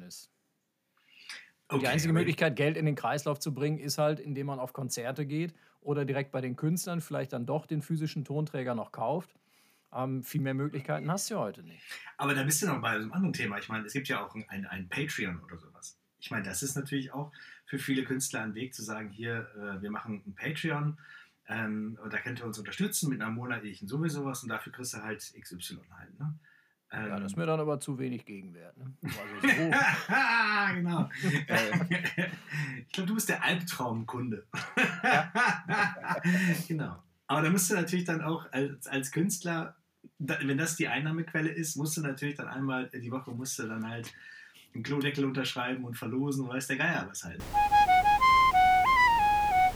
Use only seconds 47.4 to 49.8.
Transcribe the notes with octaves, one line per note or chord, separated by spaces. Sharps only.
G#5
G#5
F#5
G#5
C6
F#5
C6
B5
A#5
G#5
F#5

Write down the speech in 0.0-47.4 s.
ist. Okay, die einzige Möglichkeit, Geld in den Kreislauf zu bringen, ist halt, indem man auf Konzerte geht oder direkt bei den Künstlern vielleicht dann doch den physischen Tonträger noch kauft. Ähm, viel mehr Möglichkeiten hast du heute nicht. Aber da bist du noch bei einem anderen Thema. Ich meine, es gibt ja auch ein, ein Patreon oder sowas ich meine, das ist natürlich auch für viele Künstler ein Weg zu sagen, hier, äh, wir machen ein Patreon ähm, da könnt ihr uns unterstützen mit einer monatlichen sowieso was und dafür kriegst du halt XY halt. Ne? Ähm, ja, das ist mir dann aber zu wenig Gegenwert. Ne? Also so. genau. ich glaube, du bist der Albtraumkunde. genau. Aber da musst du natürlich dann auch als, als Künstler, wenn das die Einnahmequelle ist, musst du natürlich dann einmal die Woche musst du dann halt einen Klodeckel unterschreiben und verlosen und weiß der Geier was halt.